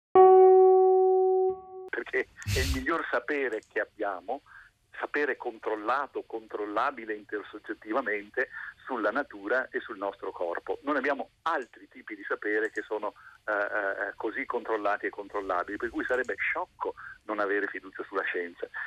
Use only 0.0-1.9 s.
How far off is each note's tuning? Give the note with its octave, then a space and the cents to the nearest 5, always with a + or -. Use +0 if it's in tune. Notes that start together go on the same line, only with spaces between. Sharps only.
F#4 +25